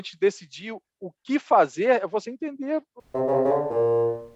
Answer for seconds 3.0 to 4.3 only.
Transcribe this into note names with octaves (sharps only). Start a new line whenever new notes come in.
C3
C#3
C3
C#3
D3
A#2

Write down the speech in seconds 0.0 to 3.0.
antes de decidir o que fazer, é você entender,